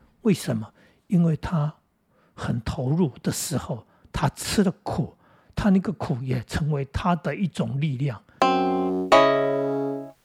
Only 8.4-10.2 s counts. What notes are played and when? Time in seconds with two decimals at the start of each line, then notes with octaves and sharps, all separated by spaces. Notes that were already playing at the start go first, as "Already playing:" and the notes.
8.42 F#2 C4
9.12 C#3 C#4 E4 D#5